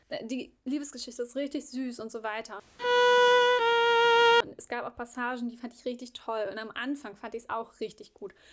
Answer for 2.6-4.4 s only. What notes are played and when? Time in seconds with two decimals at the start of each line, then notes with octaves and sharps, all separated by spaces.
2.84 B4
3.64 A#4